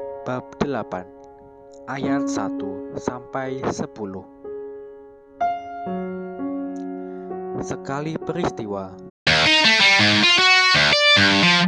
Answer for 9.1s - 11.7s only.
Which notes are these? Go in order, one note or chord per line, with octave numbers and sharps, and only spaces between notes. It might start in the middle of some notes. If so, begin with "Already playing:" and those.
D#2
D#4
A3
G3
G#2
F4
F#4
D2
D5
G2
F3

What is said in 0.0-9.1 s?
bab 8 ayat 1 sampai 10. Sekali peristiwa